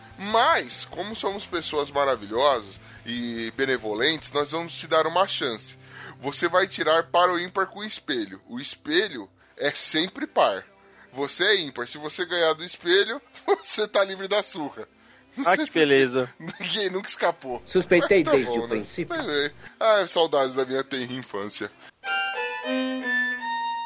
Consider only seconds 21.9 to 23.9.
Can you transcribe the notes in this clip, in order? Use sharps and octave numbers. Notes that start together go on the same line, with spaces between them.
G5 F6
B4 A5
C4 D#5
B3 A6
A#5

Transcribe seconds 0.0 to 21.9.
Mas, como somos pessoas maravilhosas e benevolentes, nós vamos te dar uma chance. Você vai tirar para o ímpar com o espelho. O espelho é sempre par. Você é ímpar. Se você ganhar do espelho, você tá livre da surra. Ah, que beleza. Ninguém nunca escapou. Suspeitei Tá desde bom, o né? princípio. É. Ah, saudades da minha tenra infância.